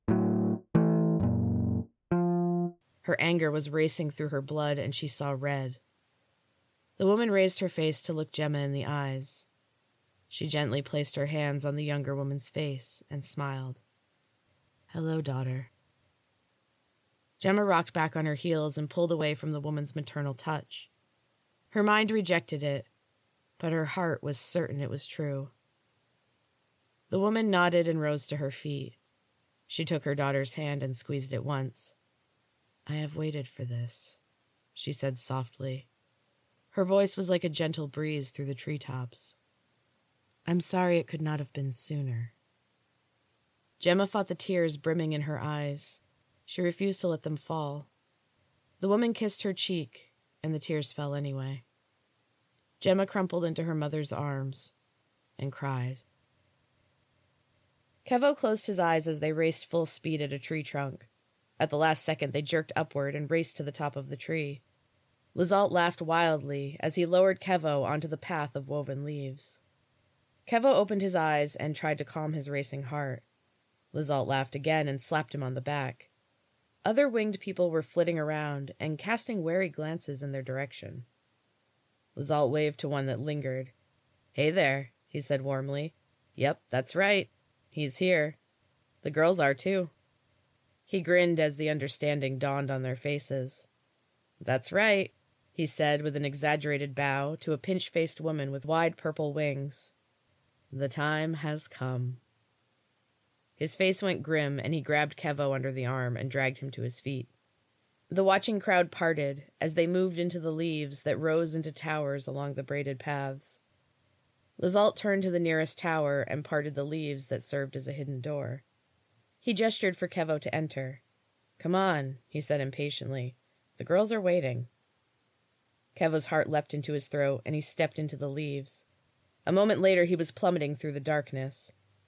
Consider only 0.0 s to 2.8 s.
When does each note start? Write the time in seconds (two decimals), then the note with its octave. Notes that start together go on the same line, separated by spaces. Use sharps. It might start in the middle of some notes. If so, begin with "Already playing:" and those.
0.08 A2 F#3
0.75 E3 A3
1.20 F#2 A#2
2.12 F3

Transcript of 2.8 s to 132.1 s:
Her anger was racing through her blood, and she saw red. The woman raised her face to look Gemma in the eyes. She gently placed her hands on the younger woman's face and smiled. Hello, daughter. Gemma rocked back on her heels and pulled away from the woman's maternal touch. Her mind rejected it, but her heart was certain it was true. The woman nodded and rose to her feet. She took her daughter's hand and squeezed it once. I have waited for this, she said softly. Her voice was like a gentle breeze through the treetops. I'm sorry it could not have been sooner. Gemma fought the tears brimming in her eyes. She refused to let them fall. The woman kissed her cheek, and the tears fell anyway. Gemma crumpled into her mother's arms and cried. Kevo closed his eyes as they raced full speed at a tree trunk. At the last second, they jerked upward and raced to the top of the tree. Lizault laughed wildly as he lowered Kevo onto the path of woven leaves. Kevo opened his eyes and tried to calm his racing heart. Lizault laughed again and slapped him on the back. Other winged people were flitting around and casting wary glances in their direction. Lizault waved to one that lingered. Hey there, he said warmly. Yep, that's right. He's here. The girls are too. He grinned as the understanding dawned on their faces. That's right, he said with an exaggerated bow to a pinch faced woman with wide purple wings. The time has come. His face went grim, and he grabbed Kevo under the arm and dragged him to his feet. The watching crowd parted as they moved into the leaves that rose into towers along the braided paths. Lizault turned to the nearest tower and parted the leaves that served as a hidden door. He gestured for Kevo to enter. Come on, he said impatiently. The girls are waiting. Kevo's heart leapt into his throat, and he stepped into the leaves. A moment later, he was plummeting through the darkness.